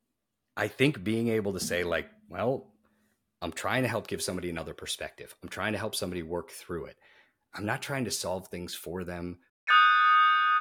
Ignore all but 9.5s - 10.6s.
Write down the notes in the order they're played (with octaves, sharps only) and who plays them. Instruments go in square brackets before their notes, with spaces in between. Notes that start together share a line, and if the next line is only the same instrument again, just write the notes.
[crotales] D#6 F#6 G6 A6 C#7 D#7